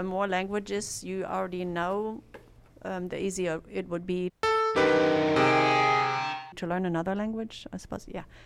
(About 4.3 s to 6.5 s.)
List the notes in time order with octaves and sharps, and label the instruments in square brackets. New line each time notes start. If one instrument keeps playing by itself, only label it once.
[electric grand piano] A4
[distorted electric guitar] F#2 D3 [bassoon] D#3 [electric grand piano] G4 B4
[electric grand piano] C3 [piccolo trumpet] G#4 [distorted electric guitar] G5 A#5